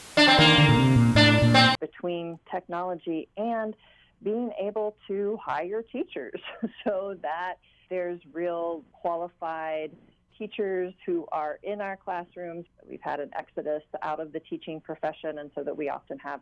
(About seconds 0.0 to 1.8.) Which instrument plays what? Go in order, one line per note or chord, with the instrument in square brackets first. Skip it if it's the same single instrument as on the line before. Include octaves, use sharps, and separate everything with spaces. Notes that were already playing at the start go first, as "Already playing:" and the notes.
[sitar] D4
C4
[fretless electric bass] D#3 [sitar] A#3
[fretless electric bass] D3
A#2
C3
A#2
[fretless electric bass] A2 [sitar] D4
[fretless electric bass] A#2
[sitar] C4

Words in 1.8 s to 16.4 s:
between technology and being able to hire teachers so that there's real qualified teachers who are in our classrooms. We've had an exodus out of the teaching profession, and so that we often have